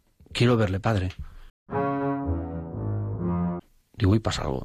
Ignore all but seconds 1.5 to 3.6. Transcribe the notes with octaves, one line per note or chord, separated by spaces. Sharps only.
C#3
E2
G#1
F2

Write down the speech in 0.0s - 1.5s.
quiero verle, padre.